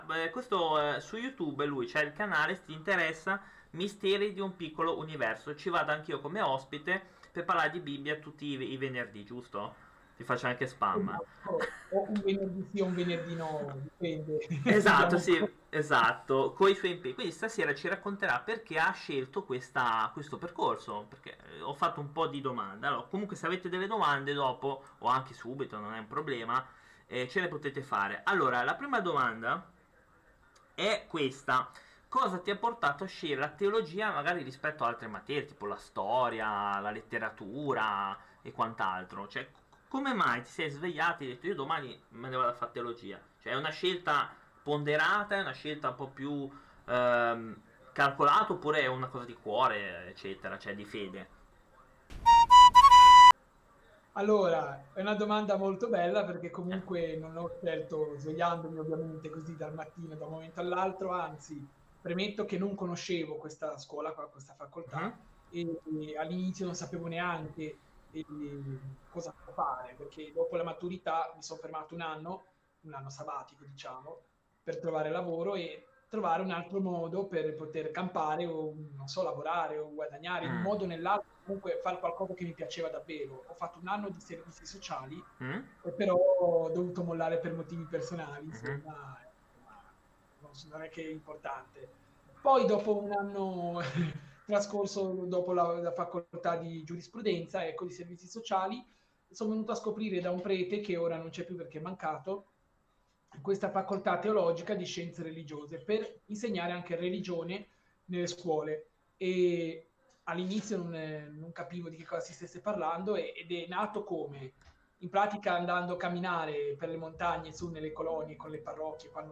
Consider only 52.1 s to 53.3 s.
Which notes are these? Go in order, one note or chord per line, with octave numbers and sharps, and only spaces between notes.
A#5
B5
B5
C#6
B5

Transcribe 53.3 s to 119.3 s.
Allora, è una domanda molto bella perché comunque non ho scelto svegliandomi ovviamente così dal mattino da un momento all'altro, anzi, premetto che non conoscevo questa scuola, questa facoltà e, e all'inizio non sapevo neanche eh, cosa fare perché dopo la maturità mi sono fermato un anno, un anno sabbatico diciamo, per trovare lavoro e trovare un altro modo per poter campare o non so, lavorare o guadagnare in un Mm. modo o nell'altro, comunque fare qualcosa che mi piaceva davvero. Ho fatto un anno di servizi sociali, Mm? e però ho dovuto mollare per motivi personali, Mhm. insomma, so- non è che è importante. Poi dopo un anno trascorso dopo la, la facoltà di giurisprudenza, ecco, di servizi sociali, sono venuto a scoprire da un prete che ora non c'è più perché è mancato, questa facoltà teologica di scienze religiose per insegnare anche religione nelle scuole. E all'inizio non, non capivo di che cosa si stesse parlando e- ed è nato come? In pratica andando a camminare per le montagne su nelle colonie con le parrocchie quando